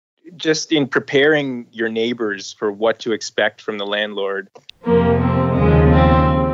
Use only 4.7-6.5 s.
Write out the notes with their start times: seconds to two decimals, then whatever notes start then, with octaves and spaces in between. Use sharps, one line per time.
4.85 F2 C3 F3 A#3
5.20 C4
5.55 D#2 C#3 F3 G#3
5.91 C4